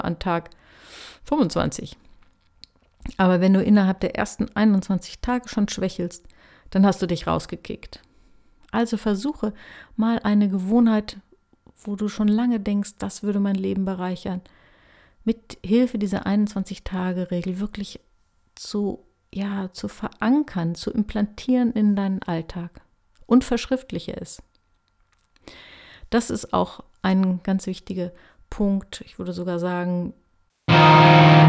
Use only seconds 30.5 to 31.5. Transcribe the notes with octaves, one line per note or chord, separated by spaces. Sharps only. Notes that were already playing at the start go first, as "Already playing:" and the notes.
D#3 F3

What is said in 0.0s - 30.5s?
an Tag 25. Aber wenn du innerhalb der ersten 21 Tage schon schwächelst, dann hast du dich rausgekickt. Also versuche mal eine Gewohnheit, wo du schon lange denkst, das würde mein Leben bereichern, mit Hilfe dieser 21-Tage-Regel wirklich zu, ja, zu verankern, zu implantieren in deinen Alltag und verschriftliche es. Das ist auch ein ganz wichtiger Punkt. Ich würde sogar sagen,